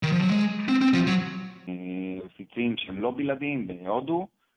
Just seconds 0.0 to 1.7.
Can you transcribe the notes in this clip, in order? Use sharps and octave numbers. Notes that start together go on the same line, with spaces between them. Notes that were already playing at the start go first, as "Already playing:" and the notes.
D#3
F3
F#3
G#3
C4
C4
F3
F#3